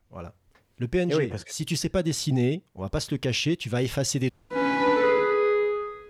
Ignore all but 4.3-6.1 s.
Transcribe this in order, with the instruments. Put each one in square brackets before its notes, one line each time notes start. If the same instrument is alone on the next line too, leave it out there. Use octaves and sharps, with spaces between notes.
[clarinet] C#4 [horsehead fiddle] B4
[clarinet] D4
A4
G#4